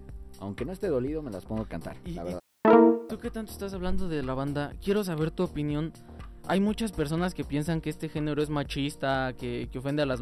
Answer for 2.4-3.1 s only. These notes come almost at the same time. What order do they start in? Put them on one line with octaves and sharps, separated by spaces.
A3 E4 A#4 A#3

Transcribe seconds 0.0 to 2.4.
Aunque no esté dolido, me las pongo a cantar. ¿Y, la y verdad.